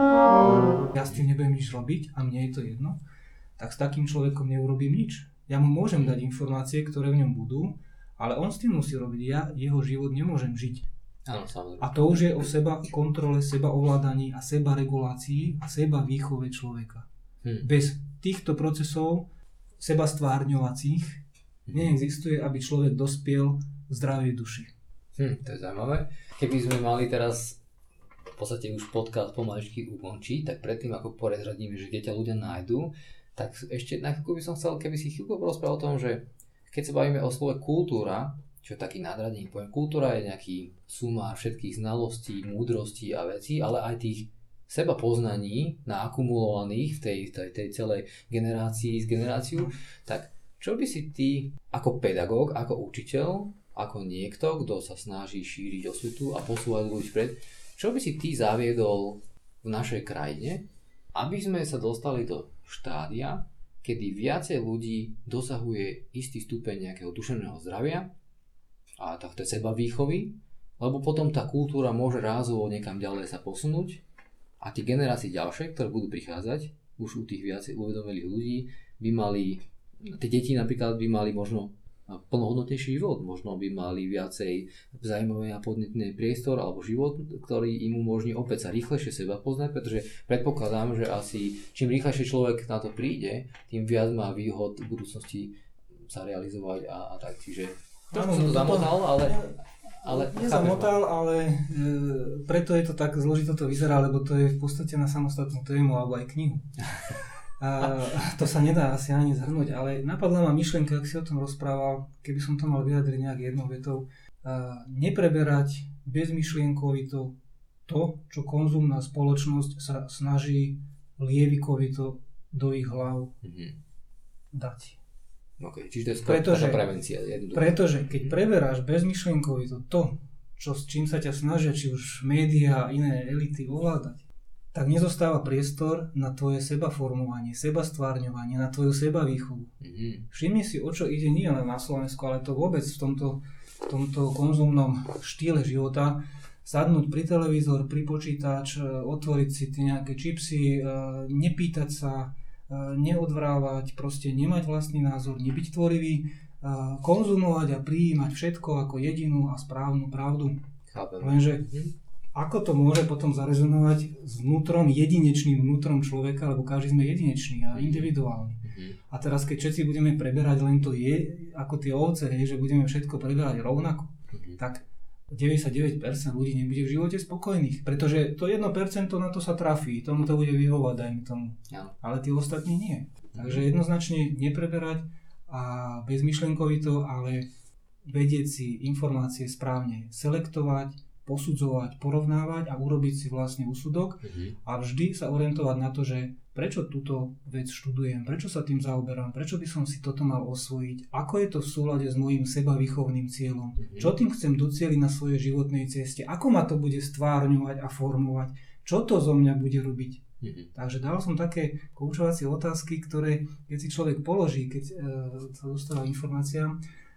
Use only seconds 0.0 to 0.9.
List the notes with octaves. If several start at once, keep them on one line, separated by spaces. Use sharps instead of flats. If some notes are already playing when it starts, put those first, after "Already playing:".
Already playing: C#4
A#3
G3
B2
F3
C#3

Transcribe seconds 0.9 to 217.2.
ja s tým nebudem nič robiť a mne je to jedno, tak s takým človekom neurobím nič. Ja mu môžem dať informácie, ktoré v ňom budú, ale on s tým musí robiť. Ja jeho život nemôžem žiť. Áno, samozrejme. A to už je o seba kontrole, seba ovládaní a seba regulácii a seba výchove človeka. Hm. Bez týchto procesov seba stvárňovacích neexistuje, aby človek dospiel zdravej duši. Hm, to je zaujímavé. Keby sme mali teraz podstate už podcast pomaličky ukončiť, tak predtým ako porezradíme, že kde ťa ľudia nájdú, tak ešte na chvíľku by som chcel, keby si chvíľku porozprával o tom, že keď sa bavíme o slove kultúra, čo je taký nadradený pojem, kultúra je nejaký sumár všetkých znalostí, múdrostí a vecí, ale aj tých seba poznaní naakumulovaných v tej, tej, tej celej generácii z generáciu, tak čo by si ty ako pedagóg, ako učiteľ, ako niekto, kto sa snaží šíriť osvetu a posúvať ľudí vpred, čo by si ty zaviedol v našej krajine, aby sme sa dostali do štádia, kedy viacej ľudí dosahuje istý stupeň nejakého duševného zdravia a tohto seba výchovy, lebo potom tá kultúra môže rázovo niekam ďalej sa posunúť a tie generácie ďalšie, ktoré budú prichádzať, už u tých viacej uvedomelých ľudí, by mali tie deti napríklad by mali možno plnohodnotnejší život, možno by mali viacej zaujímavé a podnetný priestor alebo život, ktorý im umožní opäť sa rýchlejšie seba poznať, pretože predpokladám, že asi čím rýchlejšie človek na to príde, tým viac má výhod v budúcnosti sa realizovať a, a tak. Čiže to som to zamotal, ale... ale Nezamotal, ale e, preto je to tak zložito to vyzerá, lebo to je v podstate na samostatnú tému alebo aj knihu. A to sa nedá asi ani zhrnúť, ale napadla ma myšlienka, ak si o tom rozprával, keby som to mal vyjadriť nejak jednou vetou, nepreberať bezmyšlienkovito to, čo konzumná spoločnosť sa snaží lievikovito do ich hlav mm-hmm. dať. Okay, čiže to je pretože, prevencia. Jednoducho. Pretože keď preberáš bezmyšlienkovito to, čo, s čím sa ťa snažia, či už médiá a iné elity ovládať, tak nezostáva priestor na tvoje seba formovanie, seba stvárňovanie, na tvoju seba výchovu. Mm-hmm. Všimni si, o čo ide nie len na Slovensku, ale to vôbec v tomto, v tomto konzumnom štýle života. Sadnúť pri televízor, pri počítač, e, otvoriť si tie nejaké čipsy, e, nepýtať sa, e, neodvrávať, proste nemať vlastný názor, nebyť tvorivý, konzumovať a prijímať všetko ako jedinú a správnu pravdu. Chápem. Lenže Mhm. Ako to môže potom zarezonovať s vnútrom, jedinečným vnútrom človeka, lebo každý sme jedinečný a individuálny. Mhm. A teraz keď všetci budeme preberať len to je, ako tie ovce, hej, že budeme všetko preberať rovnako, Mhm. tak 99% ľudí nebude v živote spokojných, pretože to 1% na to sa trafí, tomu to bude vyhovať, dajme tomu. Áno. Ale tí ostatní nie. Takže jednoznačne nepreberať a bezmyšlenkovito, ale vedieť si informácie správne selektovať, posudzovať, porovnávať a urobiť si vlastne úsudok Mhm. a vždy sa orientovať na to, že prečo túto vec študujem, prečo sa tým zaoberám, prečo by som si toto mal osvojiť, ako je to v súlade s mojím sebavýchovným cieľom, Mhm. čo tým chcem docieliť na svojej životnej ceste, ako ma to bude stvárňovať a formovať, čo to zo mňa bude robiť. Mhm. Takže dal som také koučovacie otázky, ktoré keď si človek položí, keď e, sa dostáva informáciám, e,